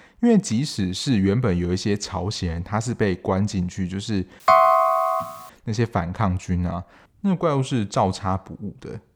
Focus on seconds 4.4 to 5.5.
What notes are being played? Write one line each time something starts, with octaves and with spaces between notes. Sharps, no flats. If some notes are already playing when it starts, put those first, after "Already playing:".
E5 F#5 C6 C#6 D#6